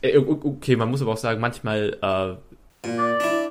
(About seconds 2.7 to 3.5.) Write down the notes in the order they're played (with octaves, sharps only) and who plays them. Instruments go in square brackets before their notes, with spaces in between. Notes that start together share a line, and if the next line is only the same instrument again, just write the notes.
[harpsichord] A#2
[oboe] D5
[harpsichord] D4 E4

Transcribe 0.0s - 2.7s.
Äh, okay, man muss aber auch sagen, manchmal äh,